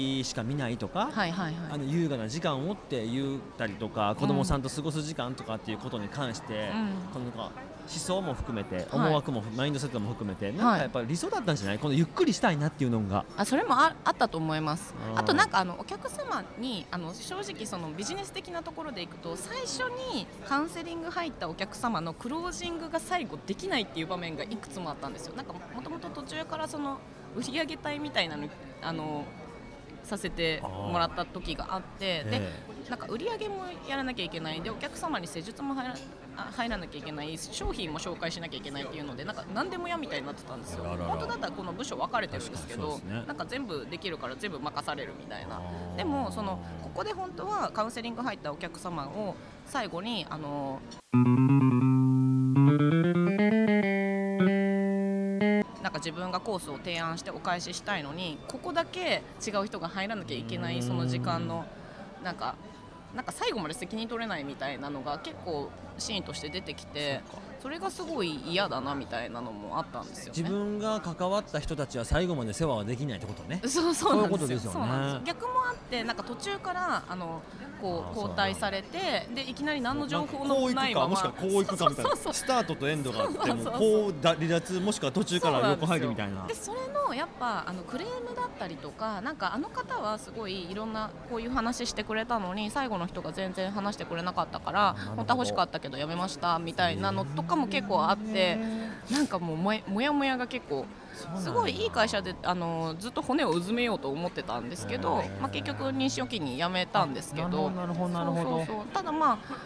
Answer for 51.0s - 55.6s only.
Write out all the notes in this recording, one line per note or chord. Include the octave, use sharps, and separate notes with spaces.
B2
B2
C3
C#3
C3
B2
C3
C#3
D3
D3
E3
F3
F3
G3
G#3
A3
G#3
G3
F#3
G3
G#3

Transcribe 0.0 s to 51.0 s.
人しか見ないとか、あの優雅な時間をって言ったりとか子供さんと過ごす時間とかっていうことに関して、うん。このなんか思想も含めてはい。思惑も、マインドセットも含めてなんかやっぱり理想だったんじゃない？このゆっくりしたいなっていうのが。あそれもああったと思います。あとなんかあのお客様にあの正直そのビジネス的なところでいくと最初にカウンセリング入ったお客様のクロージングが最後できないっていう場面がいくつもあったんですよ。なんかもともと途中からその売上帯みたいなのあのさせてもらった時があってでえなんか売り上げもやらなきゃいけないでお客様に施術も入らあ入らなきゃいけない商品も紹介しなきゃいけないっていうのでなんか何でもやみたいになってたんですよ。本当だったらこの部署分かれてるんですけどね。なんか全部できるから全部任されるみたいな。でもそのここで本当はカウンセリング入ったお客様を最後にあの